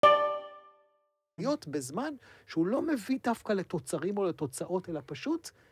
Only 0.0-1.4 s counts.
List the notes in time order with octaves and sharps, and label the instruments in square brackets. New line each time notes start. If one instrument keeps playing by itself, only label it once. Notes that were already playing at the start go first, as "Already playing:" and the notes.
[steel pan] D5